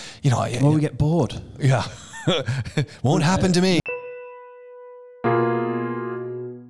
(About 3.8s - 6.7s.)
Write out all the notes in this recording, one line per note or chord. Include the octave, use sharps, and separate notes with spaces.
B4 E7
B2 A#3 F4 G#4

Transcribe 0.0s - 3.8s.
you know, Well, we get bored. yeah, won't happen to me.